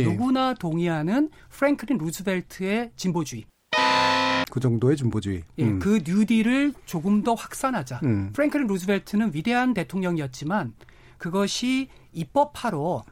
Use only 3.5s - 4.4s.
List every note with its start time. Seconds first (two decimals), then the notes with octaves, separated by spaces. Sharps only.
3.73 C4 B4 D#5 A5